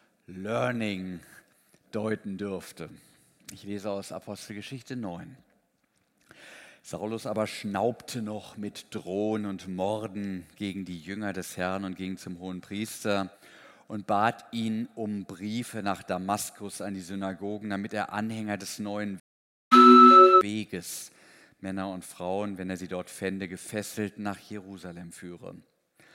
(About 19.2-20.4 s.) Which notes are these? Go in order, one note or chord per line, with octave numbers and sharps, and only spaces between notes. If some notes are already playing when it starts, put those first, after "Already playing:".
B3 F#4 E6
F#4 C#5